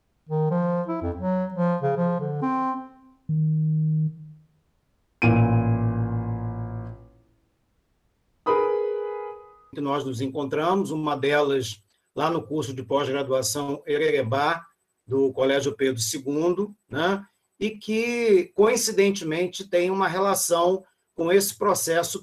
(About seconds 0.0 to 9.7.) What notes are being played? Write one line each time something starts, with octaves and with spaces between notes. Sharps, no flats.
D#3
F3
E4
F2
F#3
F3
C#3
F3
D3
C4
D#3
A1 A#2 D7 D#7
G#4 A#4 B4 B5 D#6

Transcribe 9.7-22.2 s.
que nós nos encontramos, uma delas lá no curso de pós-graduação Ererebá, do Colégio Pedro II, né? e que, coincidentemente, tem uma relação com esse processo